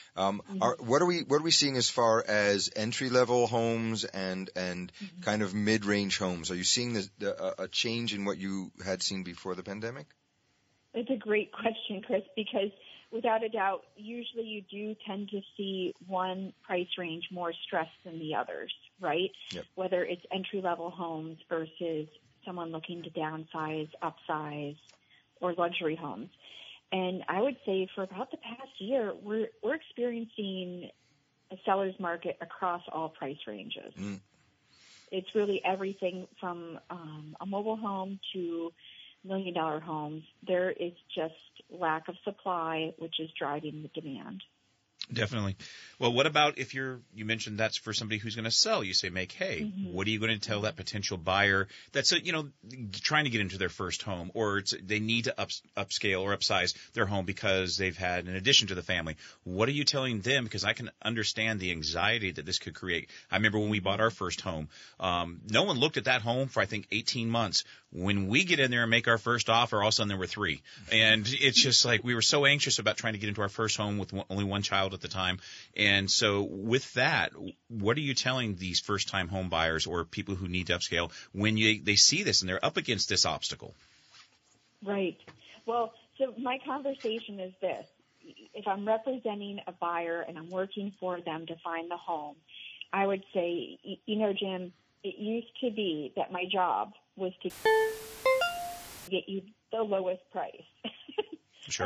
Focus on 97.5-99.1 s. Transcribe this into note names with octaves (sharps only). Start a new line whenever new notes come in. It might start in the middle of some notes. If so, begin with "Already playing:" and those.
A4
C5
F5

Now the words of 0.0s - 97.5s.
Um, are, what are we what are we seeing as far as entry level homes and and kind of mid range homes? Are you seeing the, the, a- a change in what you had seen before the pandemic? It's a great question, Chris, because without a doubt, usually you do tend to see one price range more stressed than the others, right? Yep. Whether it's entry level homes versus someone looking to downsize, upsize, or luxury homes. And I would say for about the past year, we're we're experiencing a seller's market across all price ranges. Mm. It's really everything from um, a mobile home to million dollar homes. There is just lack of supply, which is driving the demand. Definitely. Well, what about if you're, you mentioned that's for somebody who's going to sell. You say make hay. What are you going to tell that potential buyer that's, a, you know, trying to get into their first home or it's, they need to up, upscale or upsize their home because they've had an addition to the family? What are you telling them? Because I can understand the anxiety that this could create. I remember when we bought our first home, um, no one looked at that home for I think 18 months. When we get in there and make our first offer, all of a sudden there were three. And it's just like we were so anxious about trying to get into our first home with one, only one child at the time. And so with that, what are you telling these first time home buyers or people who need to upscale when you, they see this and they're up against this obstacle? Right. Well, so my conversation is this. If I'm representing a buyer and I'm working for them to find the home, I would say, you know, Jim, it used to be that my job was to